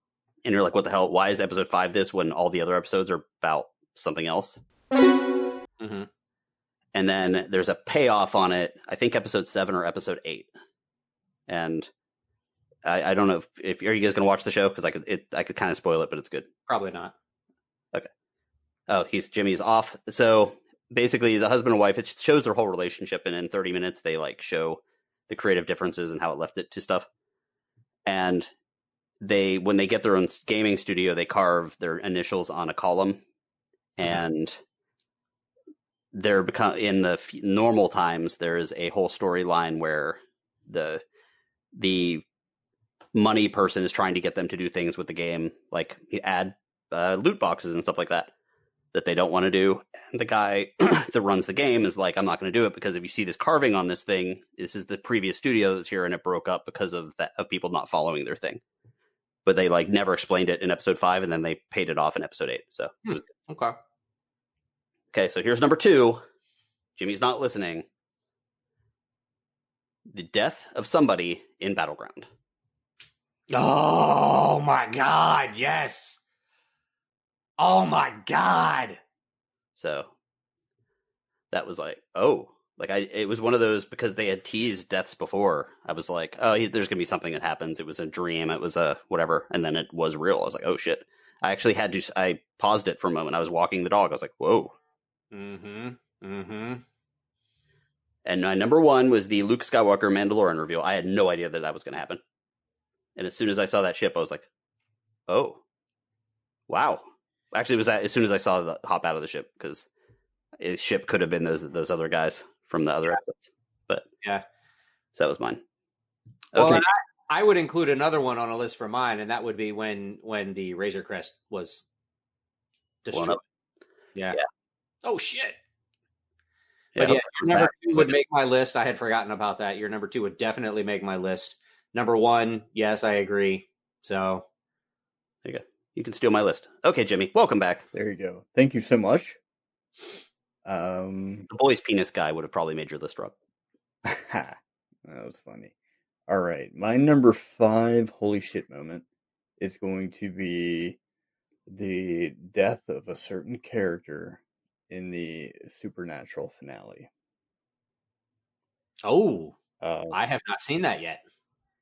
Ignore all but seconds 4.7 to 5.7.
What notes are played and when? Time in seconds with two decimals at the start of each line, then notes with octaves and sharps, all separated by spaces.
4.91 C4
4.95 C#4
4.99 B4
5.02 F#4